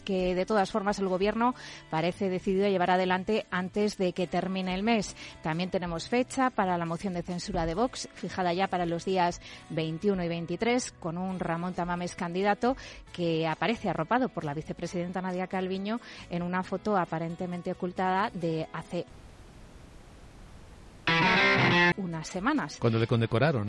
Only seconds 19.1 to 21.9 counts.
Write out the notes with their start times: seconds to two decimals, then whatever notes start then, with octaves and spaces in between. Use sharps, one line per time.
21.08 E3
21.22 F#3 A3
21.36 G3 C4
21.58 C2 F3
21.72 F3